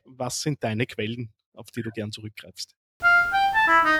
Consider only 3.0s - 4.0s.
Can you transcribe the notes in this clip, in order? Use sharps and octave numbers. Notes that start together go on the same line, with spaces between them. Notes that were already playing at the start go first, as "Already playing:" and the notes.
F5
G5
A5
E4
D#4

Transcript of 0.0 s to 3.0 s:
Was sind deine Quellen, auf die du gern zurückgreifst?